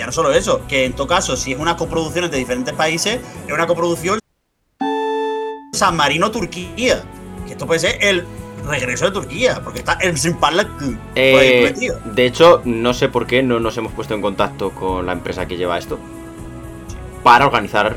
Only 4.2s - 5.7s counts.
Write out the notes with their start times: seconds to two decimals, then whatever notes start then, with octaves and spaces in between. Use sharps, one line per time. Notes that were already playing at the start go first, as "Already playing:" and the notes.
4.81 C#4 A4 A5